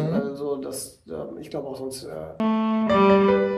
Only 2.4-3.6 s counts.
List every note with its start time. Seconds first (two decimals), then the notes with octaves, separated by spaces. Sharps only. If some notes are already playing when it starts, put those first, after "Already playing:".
Already playing: A3
2.89 G3 D5
3.10 D5
3.28 B4